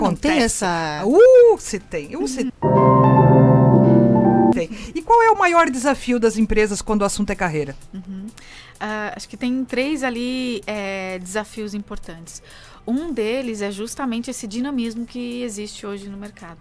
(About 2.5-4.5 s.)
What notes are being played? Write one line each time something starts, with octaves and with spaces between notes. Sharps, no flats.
D2 C3 G3 C4 A#5
C6
A5
D2 C3 G3 C4 A5
C2 A#2 G3
A5
C2 A#2 G3 G5